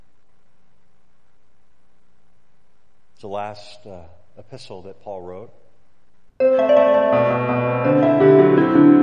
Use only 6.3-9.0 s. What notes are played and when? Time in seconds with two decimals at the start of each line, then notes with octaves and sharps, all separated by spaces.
6.40 C4 C5
6.58 A3 E5
6.69 D5
6.76 A3 E5
6.94 A3 D5
7.12 B2
7.30 B2
7.49 B2
7.67 C4
7.84 D3 C5
8.03 E4 E5
8.20 D3 G4
8.39 F#3 F#4
8.57 C4 E4
8.75 D3 D4